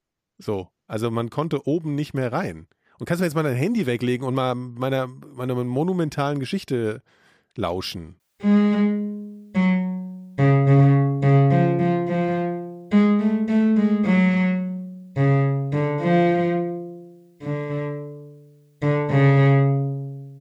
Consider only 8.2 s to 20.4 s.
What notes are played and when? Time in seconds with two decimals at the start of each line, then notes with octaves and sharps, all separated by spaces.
8.42 G#3
9.55 F#3
10.39 C#3
10.67 C#3
11.23 C#3
11.51 F3
11.79 F3
12.08 F3
12.92 G#3
13.19 A3
13.48 A3
13.76 G#3
14.05 F#3
15.17 C#3
15.73 D3
16.01 F3
17.42 D3
18.82 D3
19.10 C#3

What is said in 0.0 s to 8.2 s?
So. Also man konnte oben nicht mehr rein. Und kannst du jetzt mal dein Handy weglegen und mal meiner, meiner monumentalen Geschichte lauschen.